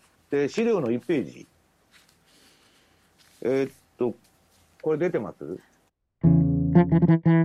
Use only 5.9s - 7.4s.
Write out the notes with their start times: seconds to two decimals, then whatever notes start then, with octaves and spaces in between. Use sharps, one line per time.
6.23 E2 C#3 E3
6.75 F3
6.92 E3
7.02 F3
7.08 E3
7.26 E3